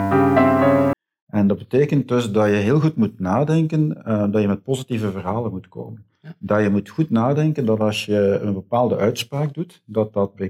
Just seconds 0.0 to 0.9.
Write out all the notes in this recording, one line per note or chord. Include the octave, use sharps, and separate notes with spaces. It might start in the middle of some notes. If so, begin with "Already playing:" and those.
Already playing: G2
C#3 G4
C4 E5
C#3 C#5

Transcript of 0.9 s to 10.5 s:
En dat betekent dus dat je heel goed moet nadenken, uh, dat je met positieve verhalen moet komen. Dat je moet goed nadenken dat als je een bepaalde uitspraak doet, dat dat bij